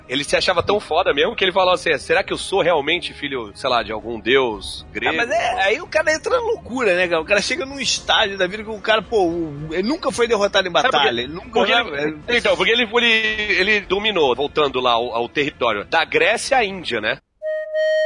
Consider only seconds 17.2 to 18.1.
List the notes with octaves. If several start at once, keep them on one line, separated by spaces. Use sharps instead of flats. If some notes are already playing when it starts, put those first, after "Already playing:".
D#5
D#5